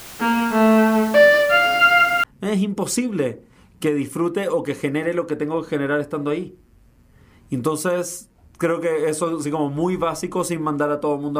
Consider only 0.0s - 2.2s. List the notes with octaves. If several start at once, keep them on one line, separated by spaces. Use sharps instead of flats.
A#3
A3
D5
F5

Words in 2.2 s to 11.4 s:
es imposible que disfrute o que genere lo que tengo que generar estando ahí. Entonces, creo que eso es así como muy básico sin mandar a todo el mundo